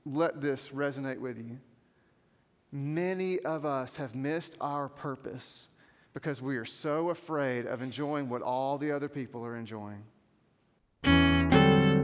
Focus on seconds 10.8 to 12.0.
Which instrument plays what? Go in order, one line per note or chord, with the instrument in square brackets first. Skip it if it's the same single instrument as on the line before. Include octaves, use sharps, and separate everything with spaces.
[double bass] E2 E3 [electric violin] C#4
[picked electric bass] D3 F#3 C4 [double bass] G3 [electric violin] A4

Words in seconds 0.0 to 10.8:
let this resonate with you. Many of us have missed our purpose because we are so afraid of enjoying what all the other people are enjoying